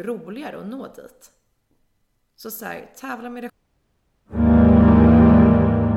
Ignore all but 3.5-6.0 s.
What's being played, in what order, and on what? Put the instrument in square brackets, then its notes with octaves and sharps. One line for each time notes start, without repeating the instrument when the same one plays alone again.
[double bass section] D#2 G#2 E3 G3 G#3 A#3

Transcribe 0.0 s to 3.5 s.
roligare att nå dit. Så, så här, tävla med dig